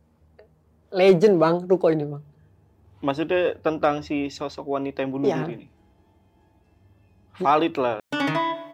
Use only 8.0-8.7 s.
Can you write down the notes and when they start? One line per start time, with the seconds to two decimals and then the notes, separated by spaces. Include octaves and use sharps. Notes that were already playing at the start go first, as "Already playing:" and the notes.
8.12 D4
8.20 C#4
8.27 D#3
8.35 E4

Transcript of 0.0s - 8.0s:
Legend bang, ruko ini bang. Maksudnya tentang si sosok wanita yang bunuh Iya. diri ini. Valid lah.